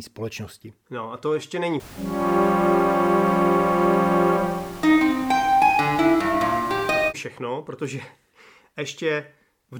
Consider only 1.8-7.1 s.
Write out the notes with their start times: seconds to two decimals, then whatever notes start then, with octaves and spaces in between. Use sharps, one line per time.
1.96 F3 G3 C#4
4.83 D#4
5.01 C4
5.30 G5
5.62 G#5
5.79 D3
5.99 E4
6.20 G2
6.41 A#2
6.71 G4
6.89 D#5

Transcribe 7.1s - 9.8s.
všechno, protože ještě v